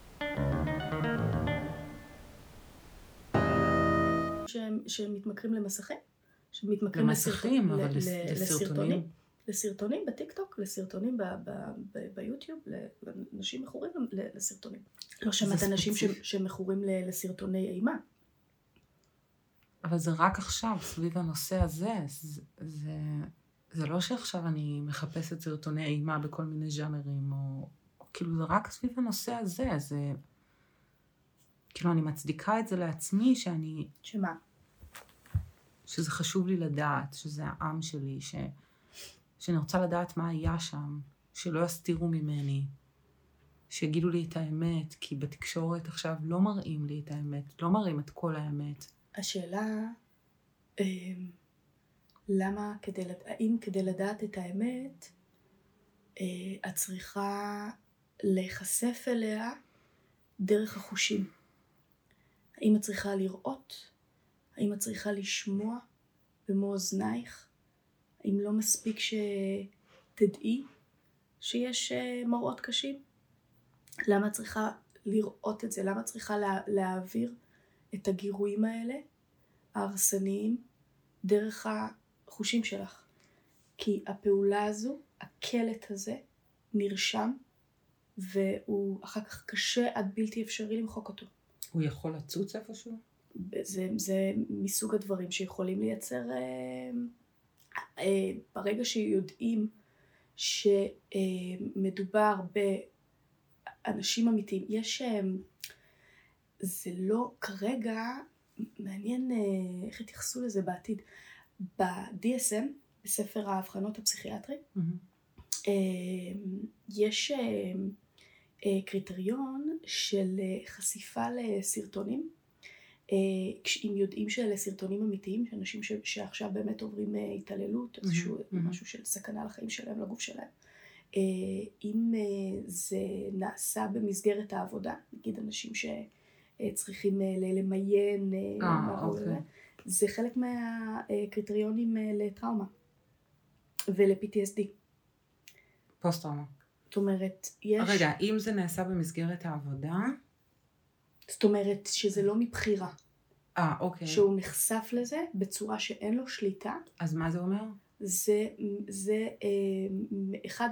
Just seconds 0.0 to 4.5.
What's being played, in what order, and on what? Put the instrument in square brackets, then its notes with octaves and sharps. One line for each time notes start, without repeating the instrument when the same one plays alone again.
[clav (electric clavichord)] D4
C#2
D#2
D#4
F#5
D#3
A#3
A1
D#2
D4
[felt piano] F1 [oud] E3 [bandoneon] D#5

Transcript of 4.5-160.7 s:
שהם, שמתמכרים למסכים? שמתמכרים למסכים, אבל לסרטונים. לסרטונים. לסרטונים בטיקטוק, לסרטונים ביוטיוב, לאנשים מכורים לסרטונים. לא שמעת אנשים שמכורים לסרטוני אימה. אבל זה רק עכשיו, סביב הנושא הזה. זה, זה, זה לא שעכשיו אני מחפשת סרטוני אימה בכל מיני ז'אנרים, או, או כאילו זה רק סביב הנושא הזה. זה... כאילו, אני מצדיקה את זה לעצמי, שאני... שמה? שזה חשוב לי לדעת, שזה העם שלי, ש... שאני רוצה לדעת מה היה שם, שלא יסתירו ממני, שיגידו לי את האמת, כי בתקשורת עכשיו לא מראים לי את האמת, לא מראים את כל האמת. השאלה, אמ, למה כדי, האם כדי לדעת את האמת, אה, את צריכה להיחשף אליה דרך החושים? האם את צריכה לראות? האם את צריכה לשמוע במו אוזנייך? האם לא מספיק שתדעי שיש אה, מראות קשים? למה את צריכה לראות את זה? למה את צריכה לה, להעביר את הגירויים האלה, ההרסניים, דרך החושים שלך? כי הפעולה הזו, הקלט הזה, נרשם, והוא אחר כך קשה עד בלתי אפשרי למחוק אותו. הוא יכול לצוץ איפשהו? זה, זה מסוג הדברים שיכולים לייצר... אה, אה, ברגע שיודעים שמדובר באנשים אמיתיים, יש, אה, זה לא כרגע, מעניין אה, איך יתייחסו לזה בעתיד. ב-DSM, בספר האבחנות הפסיכיאטרי, mm-hmm. יש קריטריון של חשיפה לסרטונים אה, אם יודעים שאלה סרטונים אמיתיים, שאנשים ש, שעכשיו באמת עוברים אה, התעללות, איזשהו mm-hmm. משהו של סכנה לחיים שלהם, לגוף שלהם. אה, אם זה נעשה במסגרת העבודה, נגיד אנשים שצריכים למיין, אה, אוקיי. זה חלק מהקריטריונים לטראומה ול-PTSD. פוסט טראומה. זאת אומרת, יש... רגע, אם זה נעשה במסגרת העבודה... זאת אומרת שזה לא מבחירה. אה, אוקיי. שהוא נחשף לזה בצורה שאין לו שליטה. אז מה זה אומר? זה, זה אה, אחד